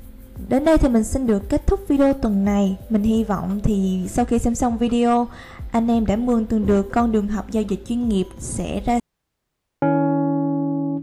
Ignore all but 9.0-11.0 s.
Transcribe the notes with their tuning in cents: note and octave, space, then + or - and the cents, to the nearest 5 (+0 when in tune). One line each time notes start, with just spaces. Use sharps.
D#3 +15 C#4 +15 E4 -20